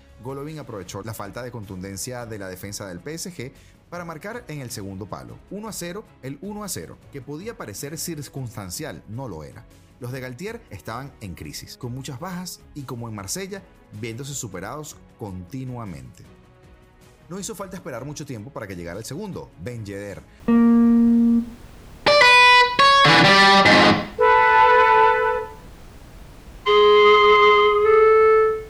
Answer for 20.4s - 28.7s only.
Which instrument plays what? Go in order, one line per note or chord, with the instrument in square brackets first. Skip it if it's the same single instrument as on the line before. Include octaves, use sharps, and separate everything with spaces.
[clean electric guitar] A#3
[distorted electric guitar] D5
B4
C#5
D3 E3
G3 D5
F2 G#2
[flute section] A4 B4
[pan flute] G#4 [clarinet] C6
[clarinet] A4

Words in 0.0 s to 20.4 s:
Golovin aprovechó la falta de contundencia de la defensa del PSG para marcar en el segundo palo. 1 a 0, el 1 a 0, que podía parecer circunstancial, no lo era. Los de Galtier estaban en crisis, con muchas bajas y como en Marsella, viéndose superados continuamente. No hizo falta esperar mucho tiempo para que llegara el segundo, Ben Yedder,